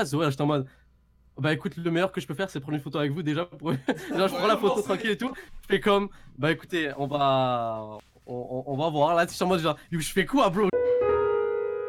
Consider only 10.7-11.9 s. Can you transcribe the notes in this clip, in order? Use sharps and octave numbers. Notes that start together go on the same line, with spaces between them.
B4
G#4
A#4